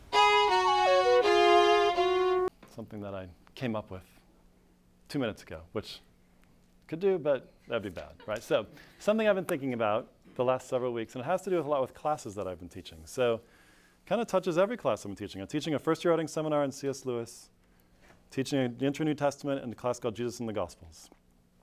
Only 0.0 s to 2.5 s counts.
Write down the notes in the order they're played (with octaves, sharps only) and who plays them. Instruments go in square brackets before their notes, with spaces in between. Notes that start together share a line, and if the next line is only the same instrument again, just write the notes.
[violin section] G#4 [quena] B5
[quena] B5
[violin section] F#4 [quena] A#5
[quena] A#5
G#5
C#5
B4
[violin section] F4 [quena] G#4
[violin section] F4 [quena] F#4